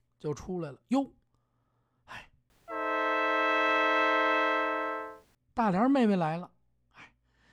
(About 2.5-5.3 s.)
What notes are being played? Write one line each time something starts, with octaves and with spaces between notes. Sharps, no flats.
D#4 A4 C5 E5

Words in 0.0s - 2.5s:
就出来了。哟，哎，